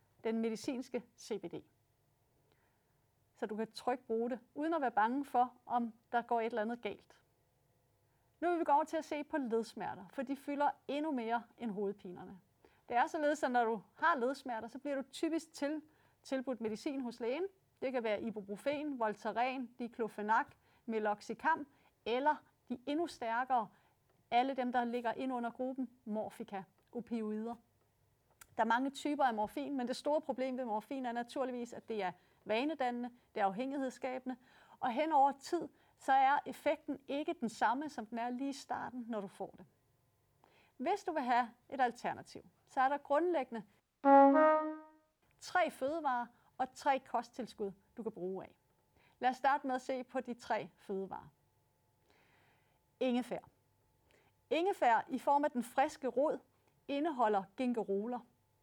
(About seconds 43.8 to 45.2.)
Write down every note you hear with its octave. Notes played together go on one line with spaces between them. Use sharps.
C#4
D#4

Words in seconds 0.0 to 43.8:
den medicinske CBD. Så du kan trygt bruge det, uden at være bange for, om der går et eller andet galt. Nu vil vi gå over til at se på ledsmerter, for de fylder endnu mere end hovedpinerne. Det er således, at når du har ledsmerter, så bliver du typisk til, tilbudt medicin hos lægen. Det kan være ibuprofen, Voltaren, diclofenac, meloxicam, eller de endnu stærkere, alle dem, der ligger ind under gruppen morfika, opioider. Der er mange typer af morfin, men det store problem ved morfin er naturligvis, at det er vanedannende, det er afhængighedsskabende, og hen over tid, så er effekten ikke den samme, som den er lige i starten, når du får det. Hvis du vil have et alternativ, så er der grundlæggende